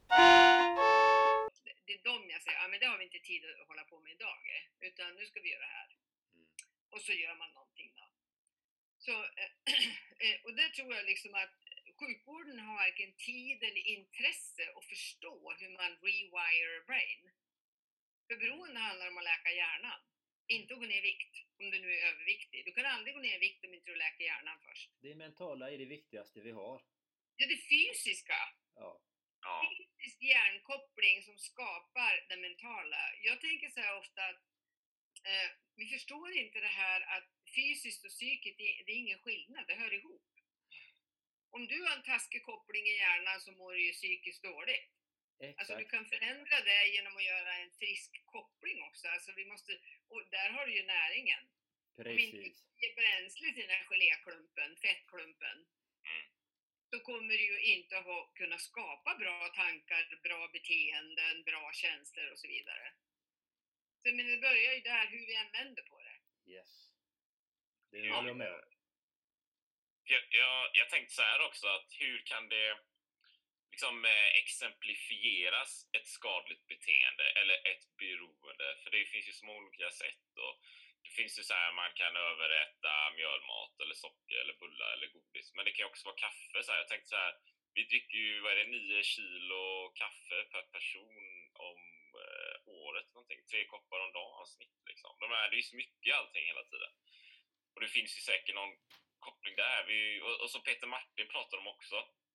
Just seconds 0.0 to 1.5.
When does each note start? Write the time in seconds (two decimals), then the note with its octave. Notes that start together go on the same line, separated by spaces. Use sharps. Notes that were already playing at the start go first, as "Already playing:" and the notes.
0.12 F4 F#5 A#5
0.78 A4 C#5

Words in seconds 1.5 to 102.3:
det- det är de jag säger, ja men det har vi inte tid att hålla på med idag, eh, utan nu ska vi göra det här. Mm. Och så gör man någonting då. Så, eh, eh, och det tror jag liksom att sjukvården har varken tid eller intresse att förstå hur man rewire brain. För beroende handlar om att läka hjärnan, inte att gå ner i vikt om du nu är överviktig. Du kan aldrig gå ner i vikt om inte du läker hjärnan först. Det mentala är det viktigaste vi har. Ja, det fysiska. Ja. Ja. fysisk hjärnkoppling som skapar det mentala. Jag tänker så här ofta att eh, vi förstår inte det här att fysiskt och psykiskt, det, är ingen skillnad, det hör ihop. Om du har en taskig koppling i hjärnan så mår du ju psykiskt dåligt. Alltså du Exakt. kan förändra det genom att göra en frisk koppling också. Alltså vi måste, och där har du ju näringen. Om inte Precis. du ger bränsle till den här geléklumpen, fettklumpen, Mm. så kommer du ju inte att ha, kunna skapa bra tankar, bra beteenden, bra tjänster och så vidare. Så, men det börjar ju där hur vi än vänder på det. Yes. Det Ja. håller jag med om. Jag, jag, jag tänkte så här också att hur kan det liksom eh, exemplifieras ett skadligt beteende eller ett beroende? För det finns ju så många olika sätt och det finns ju så här man kan överäta mjölmat eller socker eller bullar eller godis. Men det kan också vara kaffe. Så här. Jag tänkte så här, vi dricker ju, vad är det, 9 kilo kaffe per person om eh, året någonting. Tre koppar om dagen snitt liksom. De är, det är ju så mycket allting hela tiden. Och det finns ju säkert någon koppling där. Vi, och, och som Peter Martin pratar om också.